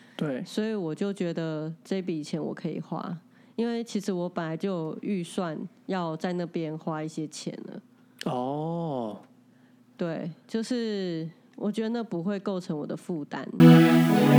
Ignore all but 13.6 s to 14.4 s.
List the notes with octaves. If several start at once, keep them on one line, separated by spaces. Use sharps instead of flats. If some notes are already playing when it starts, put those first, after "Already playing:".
Already playing: E3 B3 E4
D3 G#3 B3 F#5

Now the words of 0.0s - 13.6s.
对，所以我就觉得这笔钱我可以花，因为其实我本来就预算要在那边花一些钱了。哦，对，就是我觉得那不会构成我的负担。